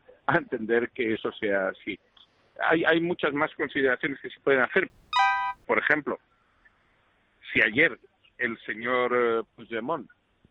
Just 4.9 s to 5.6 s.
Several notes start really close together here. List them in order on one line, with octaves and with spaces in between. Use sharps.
D#6 B5 G5